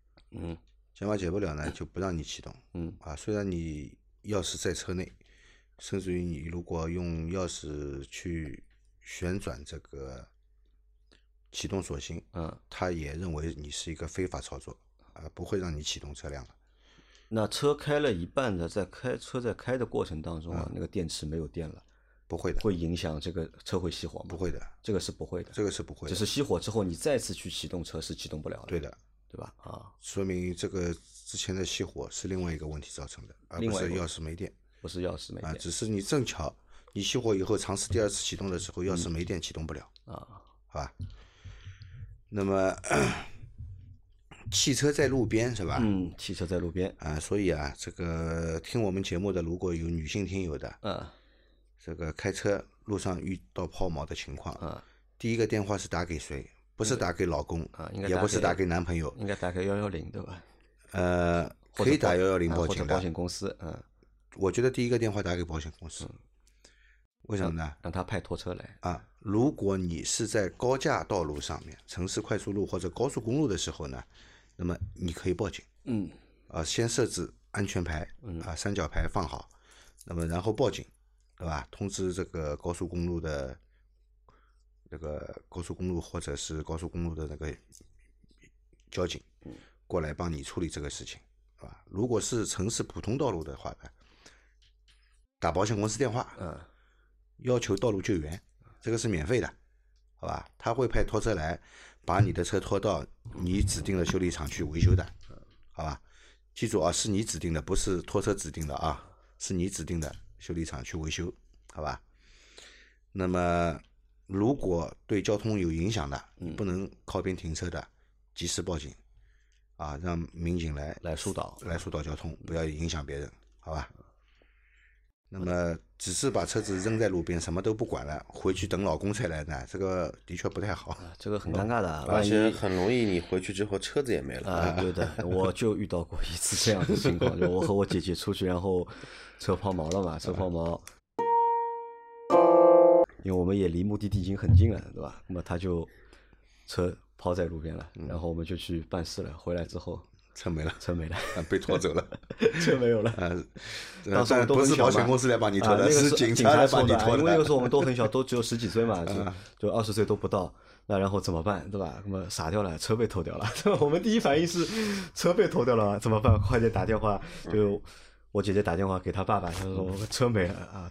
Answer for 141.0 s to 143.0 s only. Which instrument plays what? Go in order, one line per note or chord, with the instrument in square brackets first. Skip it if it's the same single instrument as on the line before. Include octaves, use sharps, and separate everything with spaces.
[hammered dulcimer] A#4
E3 F3 C5 D5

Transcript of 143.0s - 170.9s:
因为我们也离目的地已经很近了，对吧？那么他就车抛在路边了，然后我们就去办事了，回来之后车没了，车没了，啊被拖走了。车没有了。啊，当时都是保险公司来帮你拖的，是个是警察来帮你拖因为那个时。候我们都很小，都只有十几岁嘛，就就二十岁都不到。那然后怎么办，对吧？那么傻掉了，车被偷掉了。我们第一反应是车被偷掉了，怎么办？快点打电话，就我姐姐打电话给她爸爸，她说我车没了啊。